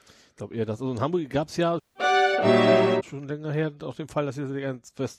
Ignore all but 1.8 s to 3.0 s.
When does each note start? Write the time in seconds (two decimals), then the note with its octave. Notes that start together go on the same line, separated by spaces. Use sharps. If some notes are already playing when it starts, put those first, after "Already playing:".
2.00 G4 D5 F#5
2.41 A#2 F#3 G3 D#4 E5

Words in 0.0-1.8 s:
Ich glaube eher das. Also in Hamburg gab es ja